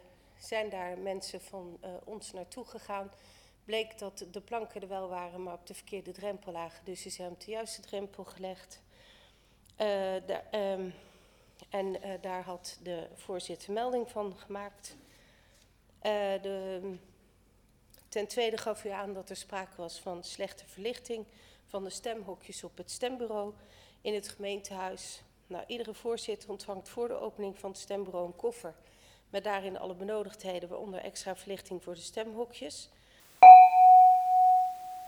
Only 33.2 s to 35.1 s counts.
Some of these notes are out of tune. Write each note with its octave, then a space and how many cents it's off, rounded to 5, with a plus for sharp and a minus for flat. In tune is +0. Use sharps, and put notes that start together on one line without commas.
F#5 -5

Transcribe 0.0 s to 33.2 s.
zijn daar mensen van ons naartoe gegaan. Bleek dat de planken er wel waren, maar op de verkeerde drempel lagen. Dus zijn op de juiste drempel gelegd. De, um, en daar had de voorzitter melding van gemaakt. De, ten tweede gaf u aan dat er sprake was van slechte verlichting van de stemhokjes op het stembureau in het gemeentehuis. Nou, iedere voorzitter ontvangt voor de opening van het stembureau een koffer met daarin alle benodigdheden, waaronder extra verlichting voor de stemhokjes.